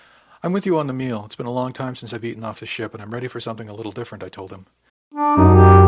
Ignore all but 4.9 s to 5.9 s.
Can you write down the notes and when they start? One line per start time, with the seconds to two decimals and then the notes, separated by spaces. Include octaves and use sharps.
5.14 D4
5.37 F#2 D#4
5.54 G4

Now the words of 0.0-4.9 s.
I'm with you on the meal. It's been a long time since I've eaten off the ship, and I'm ready for something a little different, I told him.